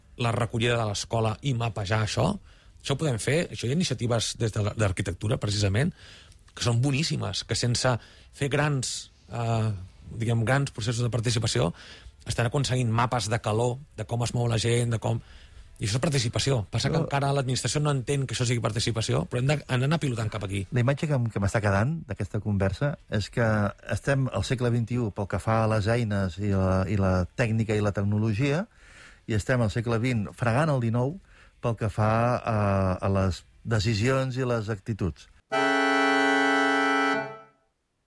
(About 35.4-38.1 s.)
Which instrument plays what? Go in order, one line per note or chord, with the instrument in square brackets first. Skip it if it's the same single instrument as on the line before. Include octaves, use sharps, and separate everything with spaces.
[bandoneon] C#3 A4 E5 G5 F#6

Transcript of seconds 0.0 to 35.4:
la recollida de l'escola i mapejar això, això ho podem fer, això hi ha iniciatives des de la- d'arquitectura, precisament, que són boníssimes, que sense fer grans, eh, diguem, grans processos de participació, estan aconseguint mapes de calor, de com es mou la gent, de com... I això és participació. Passa que encara l'administració no entén que això sigui participació, però hem d'anar pilotant cap aquí. La imatge que, que m'està quedant d'aquesta conversa és que estem al segle XXI pel que fa a les eines i la, i la tècnica i la tecnologia i estem al segle XX fregant el XIX pel que fa a, a les decisions i les actituds.